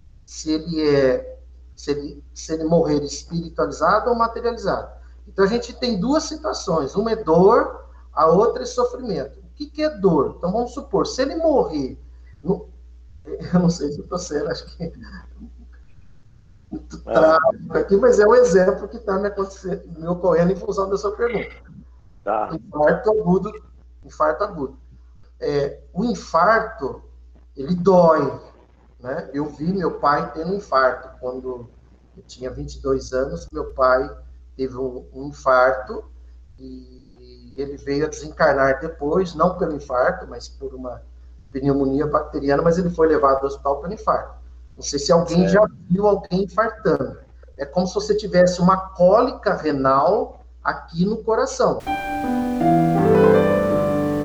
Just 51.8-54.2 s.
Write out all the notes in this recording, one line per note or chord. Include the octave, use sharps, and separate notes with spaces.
D4 G5
B3
E3 F5
G2 G4
A4
B4
C5
A3 D5
D3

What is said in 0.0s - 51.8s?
se ele é se ele, se ele morrer espiritualizado ou materializado. Então a gente tem duas situações, uma é dor, a outra é sofrimento. O que, que é dor? Então vamos supor, se ele morrer, no, eu não sei se estou sendo, acho que muito trágico aqui, mas é um exemplo que está me, me ocorrendo em função da sua pergunta. Tá. Infarto agudo, infarto agudo. É, o infarto, ele dói, né? Eu vi meu pai tendo um infarto. Quando eu tinha 22 anos, meu pai teve um, um infarto e, e ele veio a desencarnar depois, não pelo infarto, mas por uma pneumonia bacteriana, mas ele foi levado ao hospital pelo infarto. Não sei se alguém já viu alguém infartando. É como se você tivesse uma cólica renal aqui no coração.